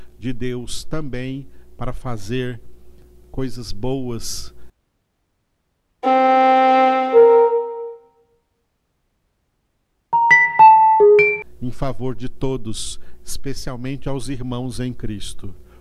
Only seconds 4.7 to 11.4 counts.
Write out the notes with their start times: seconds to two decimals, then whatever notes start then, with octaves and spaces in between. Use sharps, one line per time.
6.05 C4
7.14 A#4
10.13 A#5
10.31 B6
10.59 A5
11.00 G#4
11.19 D7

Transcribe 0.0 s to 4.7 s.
de Deus também para fazer coisas boas